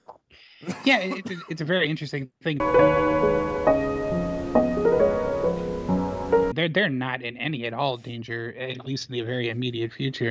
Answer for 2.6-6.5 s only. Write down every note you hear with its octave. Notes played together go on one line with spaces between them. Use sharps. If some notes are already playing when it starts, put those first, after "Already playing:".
Already playing: D#2 B4 C#5
B4
D#2 C#5
G#3
C#3 D#5
F2
B3 D#5
G#4
A#4
B4
G#3 C#5
F3 B4
F#2
A#4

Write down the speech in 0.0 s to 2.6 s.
yeah, it's a, it's a very interesting thing.